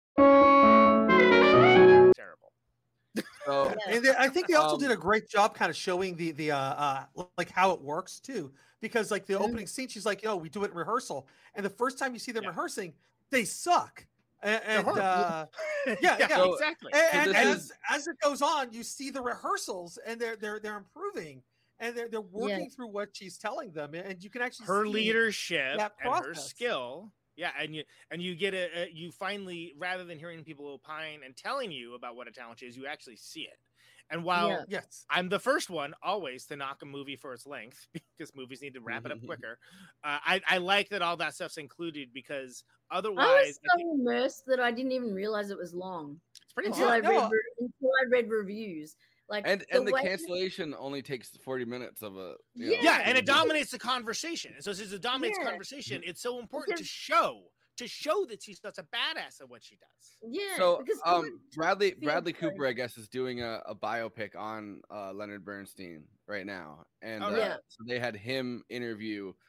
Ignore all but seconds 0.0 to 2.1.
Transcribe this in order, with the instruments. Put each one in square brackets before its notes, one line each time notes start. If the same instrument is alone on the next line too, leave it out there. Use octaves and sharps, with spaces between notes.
[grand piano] C#4 [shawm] C#5
[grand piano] C#4
A3
A3
[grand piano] F#3 [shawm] C5
[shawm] B4
[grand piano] C#4 [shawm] A#4
[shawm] D5
[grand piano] B2 [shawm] D#5
[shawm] F#5
[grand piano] F#3 [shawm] G#5
[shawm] G#5